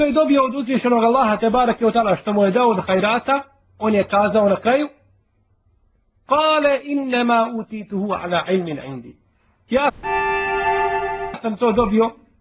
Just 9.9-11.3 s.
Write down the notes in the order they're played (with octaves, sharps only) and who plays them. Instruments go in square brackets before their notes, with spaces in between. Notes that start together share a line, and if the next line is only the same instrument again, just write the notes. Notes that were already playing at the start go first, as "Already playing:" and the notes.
[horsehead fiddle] G4 F5 [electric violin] A5